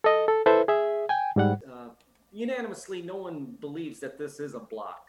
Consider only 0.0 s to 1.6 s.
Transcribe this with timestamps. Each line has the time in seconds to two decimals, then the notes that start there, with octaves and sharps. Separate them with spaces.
0.04 A4 D#5
0.28 A4
0.46 E4 A4 B4 C5 E5
0.68 G#4 E5
1.09 G5 G#5
1.36 G#2 G3 F#5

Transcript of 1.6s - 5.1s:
Uh, unanimously, no one believes that this is a block.